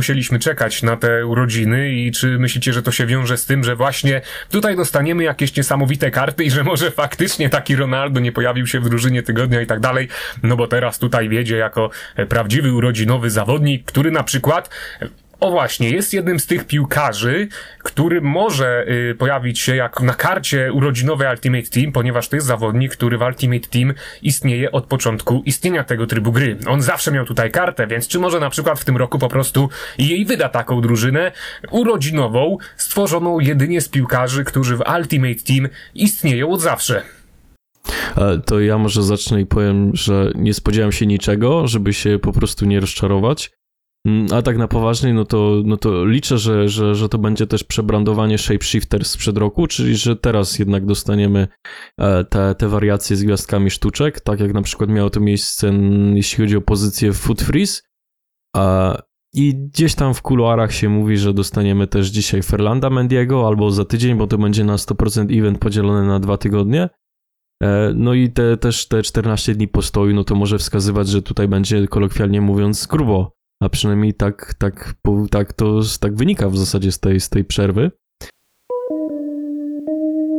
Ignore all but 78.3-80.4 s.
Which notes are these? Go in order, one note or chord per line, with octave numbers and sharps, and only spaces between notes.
B4
D#4
D4
D#4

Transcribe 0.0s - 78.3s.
musieliśmy czekać na te urodziny i czy myślicie, że to się wiąże z tym, że właśnie tutaj dostaniemy jakieś niesamowite karty i że może faktycznie taki Ronaldo nie pojawił się w drużynie tygodnia i tak dalej, no bo teraz tutaj wiedzie jako e, prawdziwy urodzinowy zawodnik, który na przykład o właśnie, jest jednym z tych piłkarzy, który może y, pojawić się jak na karcie urodzinowej Ultimate Team, ponieważ to jest zawodnik, który w Ultimate Team istnieje od początku istnienia tego trybu gry. On zawsze miał tutaj kartę, więc czy może na przykład w tym roku po prostu jej wyda taką drużynę urodzinową, stworzoną jedynie z piłkarzy, którzy w Ultimate Team istnieją od zawsze. E, To ja może zacznę i powiem, że nie spodziewałem się niczego, żeby się po prostu nie rozczarować. Mm, A tak na poważnie, no to, no to liczę, że, że, że to będzie też przebrandowanie Shapeshifter sprzed roku, czyli że teraz jednak dostaniemy e, te, te wariacje z gwiazdkami sztuczek, tak jak na przykład miało to miejsce, jeśli chodzi o pozycję w Foot Freeze. I gdzieś tam w kuluarach się mówi, że dostaniemy też dzisiaj Ferlanda Mendiego albo za tydzień, bo to będzie na 100% event podzielony na dwa tygodnie. E, No i te, też te 14 dni postoju, no to może wskazywać, że tutaj będzie kolokwialnie mówiąc grubo, a przynajmniej tak, tak, tak to tak wynika w zasadzie z tej, z tej przerwy.